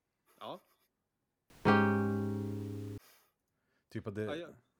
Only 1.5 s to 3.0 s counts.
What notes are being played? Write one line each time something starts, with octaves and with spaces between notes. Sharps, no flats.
G#2 C#4 G4 G5